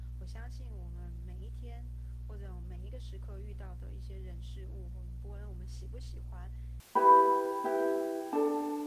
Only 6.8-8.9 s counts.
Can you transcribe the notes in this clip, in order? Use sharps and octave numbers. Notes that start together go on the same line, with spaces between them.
E4 G4 B4 B5
E4 G4 B4
D4 A4 A5